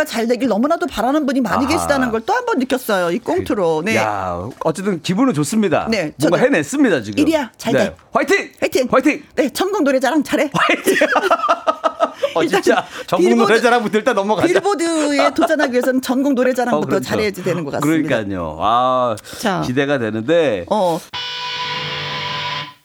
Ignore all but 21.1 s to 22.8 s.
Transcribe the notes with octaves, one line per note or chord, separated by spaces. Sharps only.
D3 B4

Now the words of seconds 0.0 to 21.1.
네. 잘 되길 너무나도 바라는 분이 많이 아. 계시다는 걸또한번 느꼈어요. 이 꽁트로. 네. 야 어쨌든 기분은 좋습니다. 네. 뭔가 해냈습니다 지금. 1위야 잘 돼. 네. 화이팅! 화이팅! 화이팅! 네. 천국 노래자랑 잘해. 화이팅! 어, 진짜 전국 노래자랑부터 일단 넘어가자. 빌보드에 도전하기 위해서는 전국 노래자랑부터 어, 그렇죠. 잘해야지 되는 것 같습니다. 그러니까요. 아, 자. 기대가 되는데. 어.